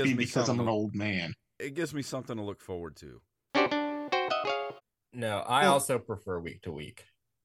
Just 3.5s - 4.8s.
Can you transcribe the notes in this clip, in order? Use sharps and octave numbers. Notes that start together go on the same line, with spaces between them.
C#4 D4 F#4 G4 C5 D5
D4
F#4 C5 G5
D#5 E5 F#5
G#4 C#5 F5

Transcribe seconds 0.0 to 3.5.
be because I'm an old man. It gives me something to look forward to.